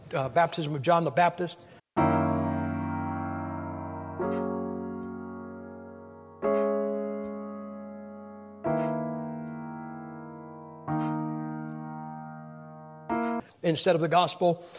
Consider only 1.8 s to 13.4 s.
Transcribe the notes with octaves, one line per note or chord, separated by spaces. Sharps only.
F#2 D#3 A#3 C#4 E4
F#3 A#3 C#4 G#4
G#3 C#4 G#4 C#5 E5
D#3 A#3 E4 B4 E5
D#3 A#3 D#4
A#3 E4 A#4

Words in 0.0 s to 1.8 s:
uh, baptism of John the Baptist